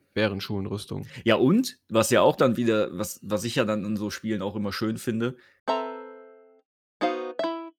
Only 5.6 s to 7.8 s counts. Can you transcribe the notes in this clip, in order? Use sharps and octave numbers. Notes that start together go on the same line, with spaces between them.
C4 A4 B4 E5 A#5
B3 D#4 F#4 C5 F5
E4 E5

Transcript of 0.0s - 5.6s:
Bärenschulenrüstung. Ja, und was ja auch dann wieder, was, was ich ja dann in so Spielen auch immer schön finde,